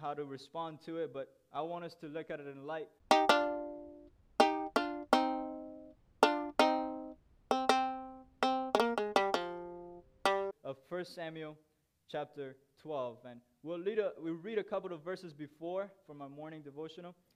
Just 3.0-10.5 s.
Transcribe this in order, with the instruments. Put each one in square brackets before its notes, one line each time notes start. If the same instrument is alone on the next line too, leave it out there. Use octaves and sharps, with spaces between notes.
[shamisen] D#4 G4
D4 F4
D#4 G4
D4 F4
C4 D#4
D4 F4
C4 D#4
C4
C4
C4
G#3
A#3
G#3
G3
F3
G3